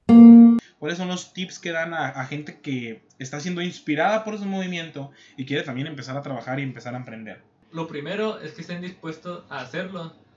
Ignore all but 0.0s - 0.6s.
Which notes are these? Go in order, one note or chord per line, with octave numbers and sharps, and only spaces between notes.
A#3